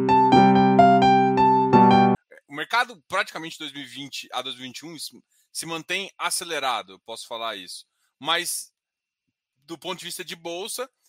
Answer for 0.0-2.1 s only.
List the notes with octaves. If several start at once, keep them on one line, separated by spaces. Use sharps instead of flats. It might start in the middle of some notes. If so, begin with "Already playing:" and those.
Already playing: C3 G3
A5
C3 G3 G5
G5
F5
G5
A5
B2 G3 A5
G5